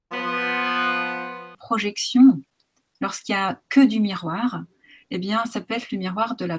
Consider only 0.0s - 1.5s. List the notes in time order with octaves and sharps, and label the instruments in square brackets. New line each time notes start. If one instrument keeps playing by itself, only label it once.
[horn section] F3 B3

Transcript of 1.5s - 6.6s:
projection, lorsqu'il y a que du miroir, eh bien, ça peut être le miroir de la